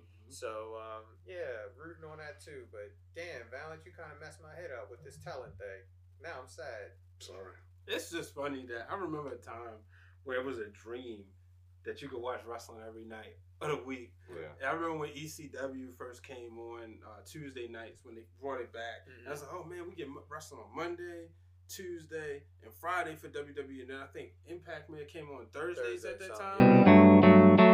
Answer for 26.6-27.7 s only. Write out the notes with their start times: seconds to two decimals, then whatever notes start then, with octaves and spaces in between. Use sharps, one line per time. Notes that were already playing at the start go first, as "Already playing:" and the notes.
Already playing: C2 B2 G3
26.86 G2 F#3 A3
27.23 G2 F#3 A3
27.58 F#3 A3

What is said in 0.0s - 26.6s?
So um, yeah, rooting on that too. But damn, Valent, you kind of messed my head up with this talent thing. Now I'm sad. Sorry. It's just funny that I remember a time where it was a dream that you could watch wrestling every night of the week. Yeah. And I remember when ECW first came on uh, Tuesday nights when they brought it back. And I was like, oh man, we get wrestling on Monday, Tuesday, and Friday for WWE. And then I think Impact Man came on Thursdays Thursday, at that time.